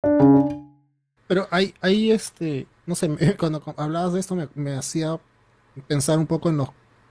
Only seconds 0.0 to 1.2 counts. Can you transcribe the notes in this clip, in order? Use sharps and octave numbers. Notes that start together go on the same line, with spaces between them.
D4
C#3
D4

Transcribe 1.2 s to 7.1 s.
Pero hay, hay este, no sé, cuando hablabas de esto me, me hacía pensar un poco en los